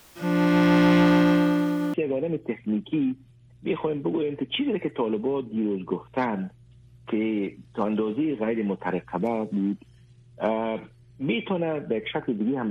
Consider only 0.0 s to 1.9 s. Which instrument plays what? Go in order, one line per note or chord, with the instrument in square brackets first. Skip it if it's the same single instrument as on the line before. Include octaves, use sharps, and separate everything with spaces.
[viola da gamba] F3 D4